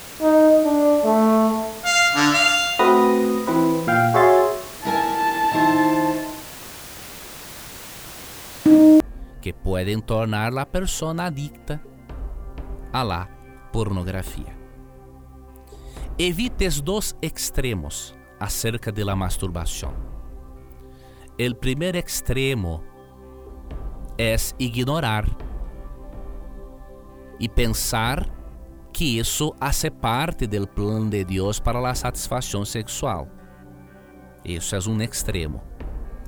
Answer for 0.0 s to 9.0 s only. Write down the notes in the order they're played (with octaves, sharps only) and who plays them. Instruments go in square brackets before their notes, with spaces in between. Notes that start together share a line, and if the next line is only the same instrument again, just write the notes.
[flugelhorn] D#4
D4
A3
[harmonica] F5
D3
F5
[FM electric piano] A3 C4 F#4 B4 D#6 A#6
E3 C4 B4
A#2 F5 G5
F#4 G#4 C#5 E5 C6 A6
[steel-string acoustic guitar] E4 A#4 G#5 [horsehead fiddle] A5
[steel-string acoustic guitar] D#3 E4 C5
[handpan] D#4